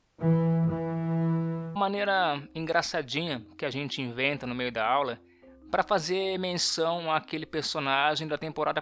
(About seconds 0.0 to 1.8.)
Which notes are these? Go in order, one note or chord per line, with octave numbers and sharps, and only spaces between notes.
E3
E3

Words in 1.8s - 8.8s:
maneira engraçadinha que a gente inventa no meio da aula para fazer menção àquele personagem da temporada